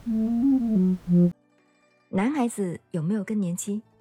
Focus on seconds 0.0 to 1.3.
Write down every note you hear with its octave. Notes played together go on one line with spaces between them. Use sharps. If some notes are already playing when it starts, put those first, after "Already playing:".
A#3
A3
A#3
C#4
C4
A#3
A3
F#3
F3